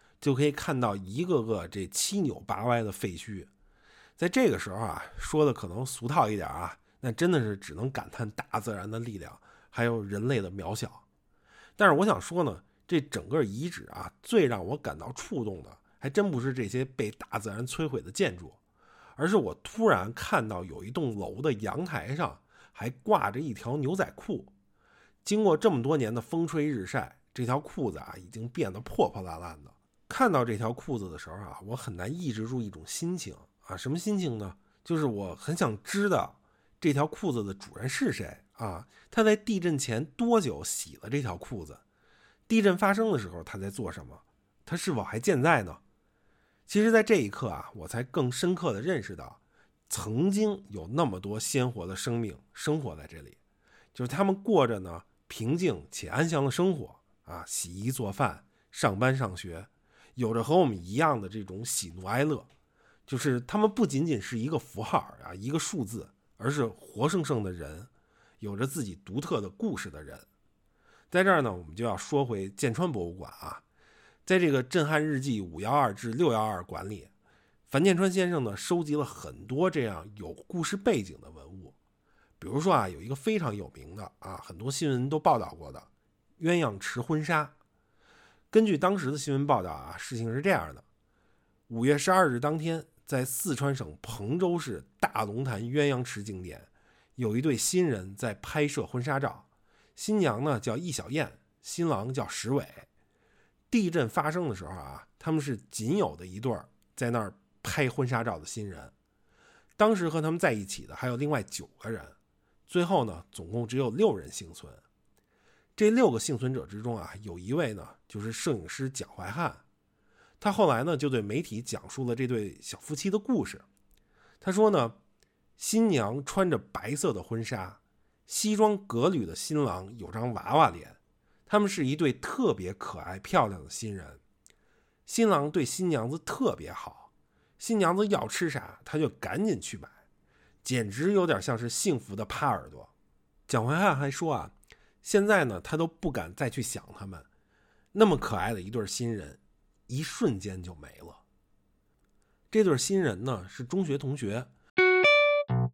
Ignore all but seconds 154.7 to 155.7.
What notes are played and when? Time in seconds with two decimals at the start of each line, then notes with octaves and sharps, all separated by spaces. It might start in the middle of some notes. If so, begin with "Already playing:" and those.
154.78 F#4
155.04 D5
155.50 B1